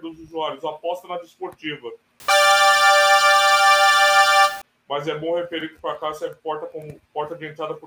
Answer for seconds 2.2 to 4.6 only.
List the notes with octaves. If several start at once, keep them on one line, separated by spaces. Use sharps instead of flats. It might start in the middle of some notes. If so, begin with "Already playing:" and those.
D5 G5 D6 F6 A6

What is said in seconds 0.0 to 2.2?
dos usuários, aposta na desportiva.